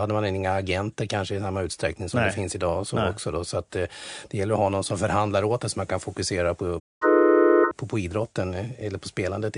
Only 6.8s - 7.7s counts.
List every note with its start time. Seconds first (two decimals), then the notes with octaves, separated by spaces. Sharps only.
7.03 D#4 F4 G#4 A4 B4 D#5